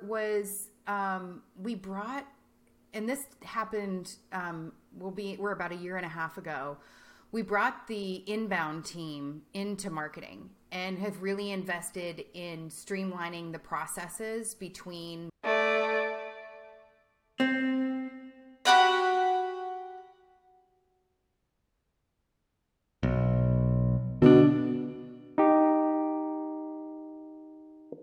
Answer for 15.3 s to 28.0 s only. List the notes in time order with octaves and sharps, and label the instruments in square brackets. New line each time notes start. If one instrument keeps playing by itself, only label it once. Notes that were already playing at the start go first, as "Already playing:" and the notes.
[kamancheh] A3 D5
[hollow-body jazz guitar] C4
[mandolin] F#4 G4 F#5 B5
[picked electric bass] B1
[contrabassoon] B2 [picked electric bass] D3 D4
[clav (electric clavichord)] D#4 G4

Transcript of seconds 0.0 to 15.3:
was um, we brought and this happened um, will be we're about a year and a half ago we brought the inbound team into marketing and have really invested in streamlining the processes between